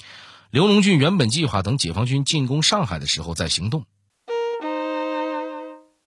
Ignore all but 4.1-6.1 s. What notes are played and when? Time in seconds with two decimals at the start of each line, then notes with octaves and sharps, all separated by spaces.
4.28 A#4
4.62 D#4 C5